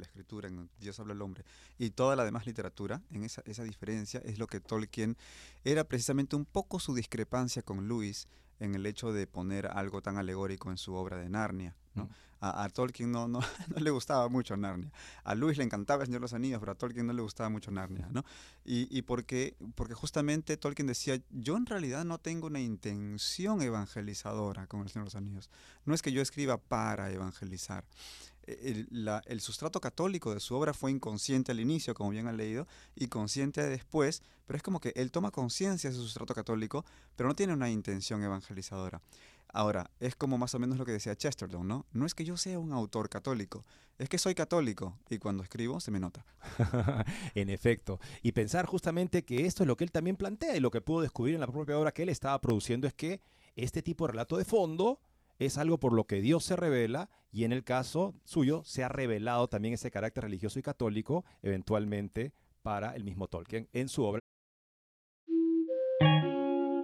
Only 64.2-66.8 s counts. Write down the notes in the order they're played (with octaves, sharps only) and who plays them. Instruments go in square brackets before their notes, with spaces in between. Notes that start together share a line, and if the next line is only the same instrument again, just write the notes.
[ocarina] E4
C5
[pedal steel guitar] D#3 C#5 G#5
[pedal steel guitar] C#4 [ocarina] F4